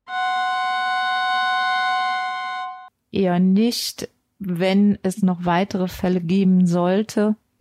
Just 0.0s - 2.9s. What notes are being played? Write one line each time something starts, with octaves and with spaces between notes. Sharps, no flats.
F#5 C6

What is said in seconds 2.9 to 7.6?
eher nicht. Wenn es noch weitere Fälle geben sollte,